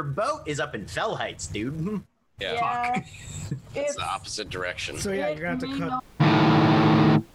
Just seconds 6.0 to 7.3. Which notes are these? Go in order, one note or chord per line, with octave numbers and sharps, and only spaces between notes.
D#2 A2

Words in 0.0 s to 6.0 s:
boat is up in Fell Heights, dude. Yeah, Yeah. it's It's the opposite direction. So yeah, you're gonna have to cut no